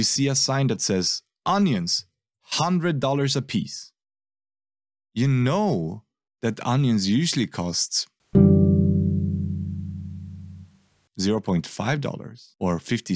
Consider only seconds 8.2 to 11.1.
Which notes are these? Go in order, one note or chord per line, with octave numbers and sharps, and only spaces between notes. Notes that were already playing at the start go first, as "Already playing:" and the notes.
F#2 D3 E3 G3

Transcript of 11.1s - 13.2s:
$0.5 or 50